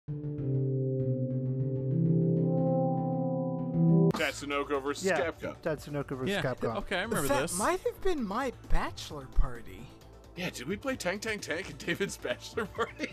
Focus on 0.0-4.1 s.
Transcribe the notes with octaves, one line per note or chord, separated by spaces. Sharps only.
D3
D3
C3
C3
B2
C3
C3
D3
C3
E3
D3
F#3
C4
C4
B3
B3
C4
B3
E3
G3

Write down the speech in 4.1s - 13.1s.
Tatsunoko versus yeah, Capcom. Tatsunoko versus Yeah. Capcom. Okay, I remember that this. might have been my bachelor party. Yeah, did we play Tank Tank Tank at David's bachelor party?